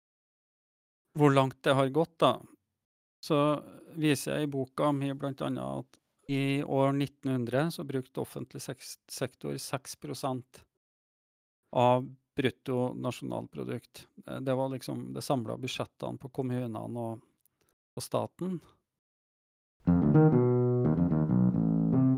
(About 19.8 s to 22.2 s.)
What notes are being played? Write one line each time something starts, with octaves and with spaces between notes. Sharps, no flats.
F2
D2
D#3
B2
D#2
F2
D#2
B1
A1
C3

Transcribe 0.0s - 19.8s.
Hvor langt det har gått, da, så viser jeg i boka mi annet at i år 1900 så brukte offentlig sektor 6% av bruttonasjonalprodukt. Det var liksom det samla budsjettene på kommunene og, og staten.